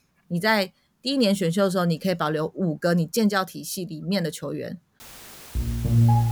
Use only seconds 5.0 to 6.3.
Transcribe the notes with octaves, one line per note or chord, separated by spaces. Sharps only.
A#1
A#2
G#5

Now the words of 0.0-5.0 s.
你在第一年选秀的时候，你可以保留五个你建教体系里面的球员，